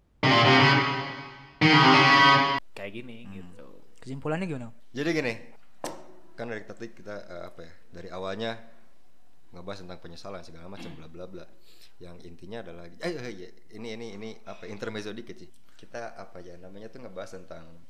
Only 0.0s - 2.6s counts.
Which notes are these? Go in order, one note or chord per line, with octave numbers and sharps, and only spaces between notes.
C3
A#2
C3
C#3
D#3
C#3
C3
C#3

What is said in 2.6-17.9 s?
kayak gini Hmm. gitu. kesimpulannya gimana jadi gini kan dari tadi kita eh, apa ya dari awalnya ngebahas tentang penyesalan segala macam bla bla bla. Yang intinya adalah eh, eh, iya, ini ini ini apa intermezzo dikit sih. Kita apa ya namanya tuh ngebahas tentang